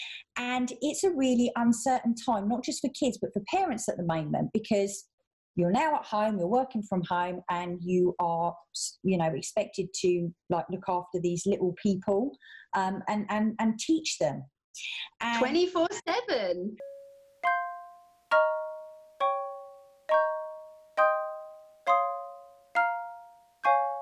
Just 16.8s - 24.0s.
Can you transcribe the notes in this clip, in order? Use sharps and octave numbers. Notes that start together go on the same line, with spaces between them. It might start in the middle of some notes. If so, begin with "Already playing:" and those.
Already playing: C#5
F5 C6 G6
D#5 A#5 C#6 F6
C#5 G5 C#6
D#5 A#5 C#6 G6
D#5 G5 C6 D#6 G6
C#5 F5 C6 D#6
F5 A#5 F6
C#5 F5 G#5 C#6 G6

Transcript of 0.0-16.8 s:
And it's a really uncertain time, not just for kids, but for parents at the moment, because you're now at home, you're working from home, and you are, you know, expected to like look after these little people um, and, and, and teach them. And 24 7.